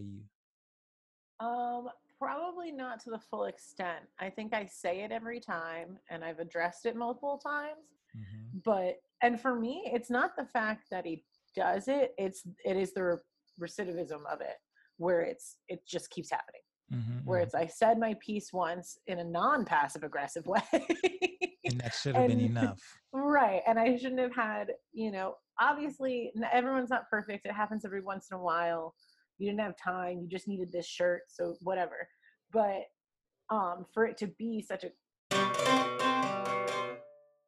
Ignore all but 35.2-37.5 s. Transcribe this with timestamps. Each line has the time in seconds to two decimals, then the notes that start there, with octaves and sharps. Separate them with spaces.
35.31 B2 G3 G4
35.54 B2 D5
35.66 C4 C5
35.77 B2
35.99 B2 C4 C5
36.23 G3
36.45 B2
36.68 B2 C5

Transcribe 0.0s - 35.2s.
you Um, probably not to the full extent. I think I say it every time and I've addressed it multiple times. Mhm. But and for me, it's not the fact that he does it, it's it is the re- recidivism of it where it's it just keeps happening. Mhm, Where it's I said my piece once in a non-passive aggressive way. and that should have been enough Right. And I shouldn't have had, you know, obviously everyone's not perfect. It happens every once in a while. You didn't have time. You just needed this shirt. So whatever. But um, for it to be such a